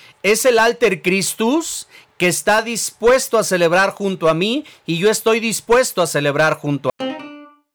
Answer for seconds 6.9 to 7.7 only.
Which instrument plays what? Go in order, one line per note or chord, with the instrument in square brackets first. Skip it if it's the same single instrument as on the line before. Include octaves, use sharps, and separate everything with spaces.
[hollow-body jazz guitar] C4
D#4
D4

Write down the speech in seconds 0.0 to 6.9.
Es el alter Christus que está dispuesto a celebrar junto a mí y yo estoy dispuesto a celebrar junto